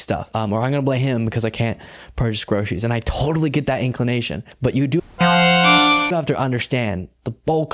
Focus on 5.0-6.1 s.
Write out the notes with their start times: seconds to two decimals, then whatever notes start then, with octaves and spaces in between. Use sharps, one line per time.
5.21 F3 C5 F5 F#5
5.63 D4 D6